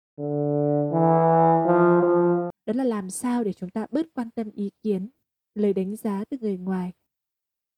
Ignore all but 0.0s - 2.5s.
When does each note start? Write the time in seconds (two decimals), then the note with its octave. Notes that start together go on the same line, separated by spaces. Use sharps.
0.19 D3
0.92 E3
1.65 F3
2.02 F3